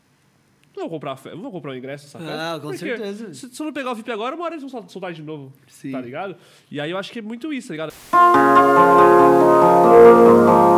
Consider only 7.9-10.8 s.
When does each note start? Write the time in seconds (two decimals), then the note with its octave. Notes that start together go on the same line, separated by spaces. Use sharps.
8.13 F4
8.34 C#3
8.55 F4
8.76 F3
8.98 C#3
9.19 C#3
9.40 D#4
9.62 F3
9.83 A#3
10.05 A#3
10.26 G#2
10.47 F3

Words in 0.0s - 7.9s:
Ah, não vou comprar, vou comprar o ingresso festa. Ah, com certeza. Se, se eu não pegar o VIP agora, uma hora eles vão sol- soltar de novo. Sim. Tá ligado? E aí eu acho que é muito isso, tá ligado?